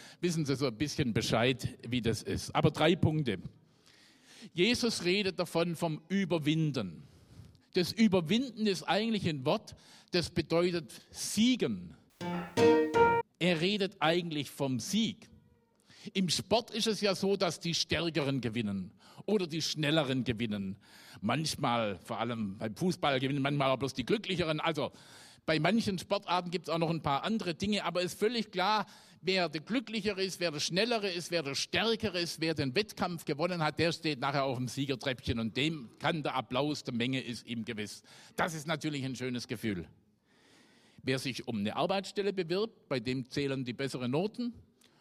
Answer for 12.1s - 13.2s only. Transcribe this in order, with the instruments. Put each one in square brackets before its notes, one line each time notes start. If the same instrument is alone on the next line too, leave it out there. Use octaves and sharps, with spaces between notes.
[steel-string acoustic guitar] F3
A#3 D#4 A#4
[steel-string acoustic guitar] F3 [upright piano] A#4